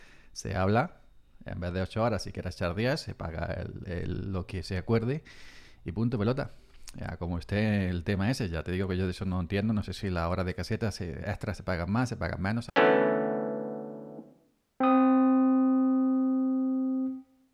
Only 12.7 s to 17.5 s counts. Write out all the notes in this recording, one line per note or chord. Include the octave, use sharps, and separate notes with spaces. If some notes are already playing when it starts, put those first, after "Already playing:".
D2 E3 A3 B3 C#4
C4 D#6